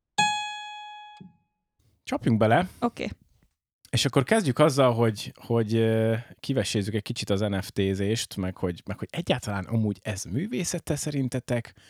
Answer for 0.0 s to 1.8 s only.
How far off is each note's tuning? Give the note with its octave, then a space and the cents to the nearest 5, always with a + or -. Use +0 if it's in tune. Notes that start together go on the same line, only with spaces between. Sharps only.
G#5 +20